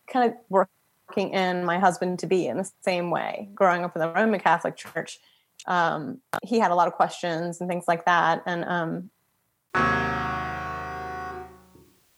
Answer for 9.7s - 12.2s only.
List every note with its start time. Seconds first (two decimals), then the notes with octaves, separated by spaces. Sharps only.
9.75 D#2 C3 F#3 A#3 F#4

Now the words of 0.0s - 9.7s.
kind of working in my husband to be in the same way. Growing up in the Roman Catholic Church, um, he had a lot of questions and things like that, and um,